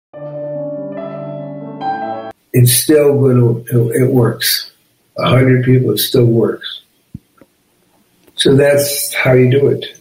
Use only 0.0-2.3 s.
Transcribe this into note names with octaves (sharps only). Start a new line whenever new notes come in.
D3 D5
D3
C#4
G3
D5
D3 E5
D3
C#4
A3
A2 G5
A2 E5
C#5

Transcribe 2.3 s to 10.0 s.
it's still going to, it works. A hundred people, it still works. So that's how you do it.